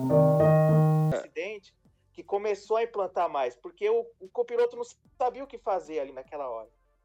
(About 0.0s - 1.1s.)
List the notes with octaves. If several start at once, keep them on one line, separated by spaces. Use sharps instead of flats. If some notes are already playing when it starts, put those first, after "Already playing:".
Already playing: C3
D#3 D5
D#3 D#5
D#3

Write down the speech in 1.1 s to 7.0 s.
acidente, que começou a implantar mais, porque o, o copiloto não sabia o que fazer ali naquela hora.